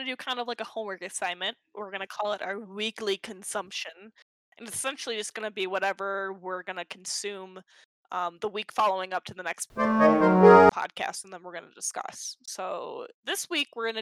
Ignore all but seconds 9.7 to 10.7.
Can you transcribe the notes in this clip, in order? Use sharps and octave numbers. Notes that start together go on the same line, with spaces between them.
A3 C5 D5
D#3 C#5 D#5
F#3 A#4 C5
F#2 G#4 A#4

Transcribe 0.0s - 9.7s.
do kind of like a homework assignment. We're going to call it our weekly consumption. And it's essentially just going to be whatever we're going to consume um, the week following up to the next